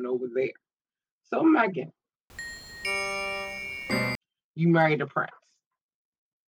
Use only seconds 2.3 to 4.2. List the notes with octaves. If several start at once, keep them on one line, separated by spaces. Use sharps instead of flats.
A#6
G3 C#7 D7 F7
B2 G3 C5 B6 C7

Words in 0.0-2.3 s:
over there. So, Meghan,